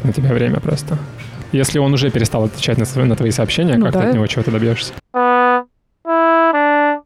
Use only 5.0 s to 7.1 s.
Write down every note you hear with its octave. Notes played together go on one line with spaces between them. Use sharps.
B3
E4
D4